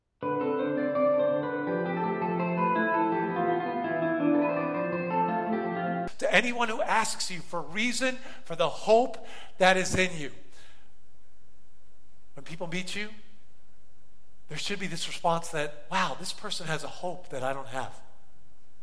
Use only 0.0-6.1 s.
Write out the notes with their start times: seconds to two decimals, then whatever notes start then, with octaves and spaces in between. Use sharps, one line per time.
0.23 D3 B4
0.41 C4 A4
0.59 D3 C5
0.77 C4 D5
0.95 C4 D5
1.13 D3
1.19 C5
1.31 D3
1.43 B4
1.49 D3
1.67 F3 G4
1.85 C4 G4
1.97 A4
2.03 A3 G4
2.21 F3 A4
2.39 A3 C5
2.58 A3 B4
2.76 A3 E4
2.93 F3 A4
3.12 E3 G4
3.30 B3
3.36 F4
3.48 B3
3.60 F4
3.66 B3
3.84 E3 E4
4.02 E3 E4
4.20 E3 D4
4.35 A4
4.38 B3 B4
4.49 C5
4.56 C4 D5
4.74 F3 C5
4.92 F3 C5
5.10 C4 A4
5.28 A3 F4
5.46 A3
5.53 G4
5.64 F3
5.76 F4
5.83 C4